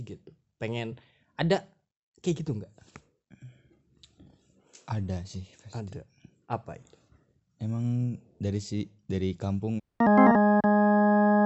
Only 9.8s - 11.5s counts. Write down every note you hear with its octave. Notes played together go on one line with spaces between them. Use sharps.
A#3
G#3
C4
A#3
G#3
G#3